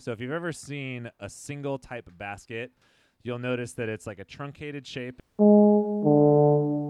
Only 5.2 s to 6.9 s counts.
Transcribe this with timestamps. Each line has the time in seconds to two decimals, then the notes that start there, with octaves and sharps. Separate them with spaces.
5.39 G#3
6.04 D3